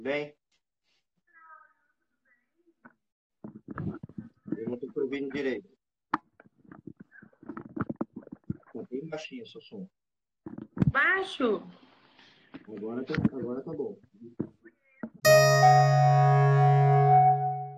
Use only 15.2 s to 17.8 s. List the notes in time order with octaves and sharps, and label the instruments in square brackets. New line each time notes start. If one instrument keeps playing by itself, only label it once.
[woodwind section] C#3 [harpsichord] D#5
[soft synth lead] F#5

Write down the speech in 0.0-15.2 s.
bem? Eu não estou ouvindo direito. Está bem baixinho seu som. Baixo? Agora tá, agora tá bom.